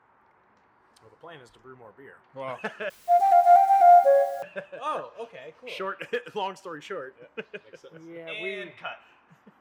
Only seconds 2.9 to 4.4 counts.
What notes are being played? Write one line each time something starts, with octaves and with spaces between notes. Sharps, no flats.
F5
G5
F5
F5
G5
G5
F5
C#5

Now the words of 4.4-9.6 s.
Oh, okay, cool. Short, long story short. Makes sense. Yeah, and we cut.